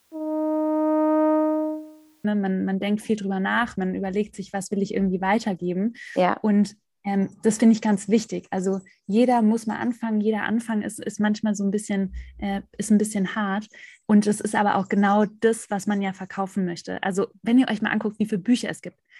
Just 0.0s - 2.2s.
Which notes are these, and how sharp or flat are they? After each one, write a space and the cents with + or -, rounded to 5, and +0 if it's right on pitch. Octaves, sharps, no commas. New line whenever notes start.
D#4 -10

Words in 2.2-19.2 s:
Ne? Man, man denkt viel drüber nach, man überlegt sich, was will ich irgendwie weitergeben. Ja. Und ähm, das finde ich ganz wichtig. Also jeder muss mal anfangen. Jeder Anfang ist, ist manchmal so ein bisschen, äh, ist ein bisschen hart. Und es ist aber auch genau das, was man ja verkaufen möchte. Also wenn ihr euch mal anguckt, wie viele Bücher es gibt.